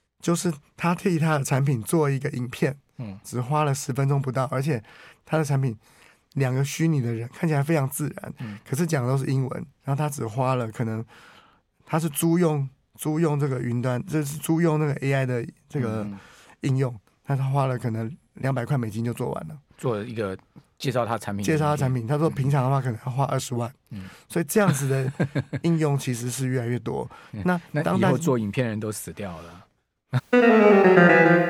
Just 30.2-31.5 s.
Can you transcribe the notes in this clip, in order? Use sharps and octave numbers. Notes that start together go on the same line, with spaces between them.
B3
A#3
A3
G#3
G3
F#3
F3
E3
F3